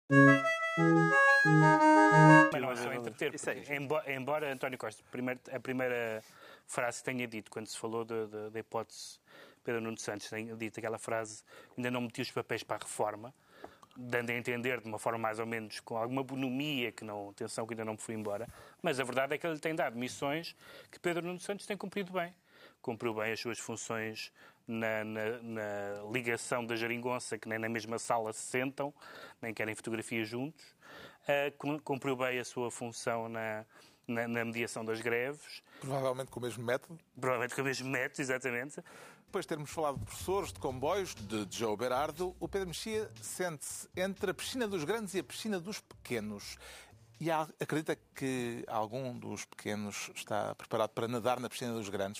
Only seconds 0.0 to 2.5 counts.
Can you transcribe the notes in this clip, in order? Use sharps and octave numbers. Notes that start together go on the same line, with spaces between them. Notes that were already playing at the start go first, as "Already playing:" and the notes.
C#3 C#5
E5
E5
E5
E3 G#4
G#4
C#5
G#5
D#3 G#4
D#4
D#4
G#4
D#3 D#4
C#5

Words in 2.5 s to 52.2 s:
Mas não é só entreter. É embora, embora António Costa, primeiro, a primeira frase que tenha dito, quando se falou da hipótese Pedro Nuno Santos, tenha dito aquela frase, ainda não meti os papéis para a reforma, dando a entender de uma forma mais ou menos com alguma bonomia, que não, atenção que ainda não me fui embora, mas a verdade é que ele tem dado missões que Pedro Nuno Santos tem cumprido bem. Cumpriu bem as suas funções na, na- na ligação da geringonça, que nem na mesma sala se sentam, nem querem fotografia juntos. Ah, cum- cumpriu bem a sua função na, na, na mediação das greves, Provavelmente com o mesmo método. provavelmente com o mesmo método, exatamente. Depois de termos falado de professores, de comboios, de Joe Berardo, o Pedro Mexia sente-se entre a piscina dos grandes e a piscina dos pequenos. E há- acredita que algum dos pequenos está preparado para nadar na piscina dos grandes,